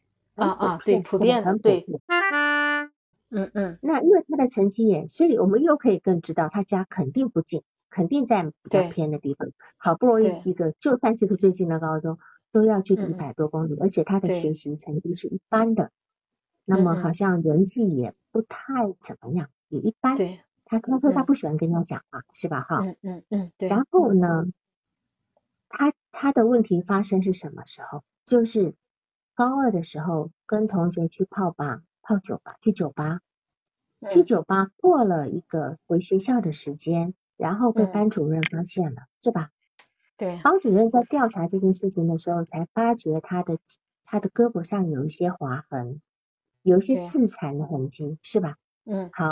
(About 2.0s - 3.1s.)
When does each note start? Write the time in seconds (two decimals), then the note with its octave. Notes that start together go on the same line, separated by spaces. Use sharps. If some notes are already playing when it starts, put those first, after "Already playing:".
2.10 F4
2.21 G4
2.31 D4